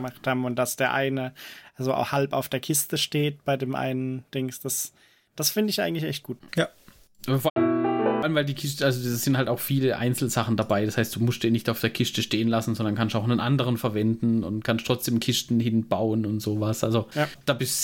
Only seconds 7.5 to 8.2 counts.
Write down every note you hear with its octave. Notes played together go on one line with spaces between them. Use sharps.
B2 E4
G4
A3
B4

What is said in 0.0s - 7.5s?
gemacht haben und dass der eine also auch halb auf der Kiste steht bei dem einen Dings, das, das finde ich eigentlich echt gut. Ja, vor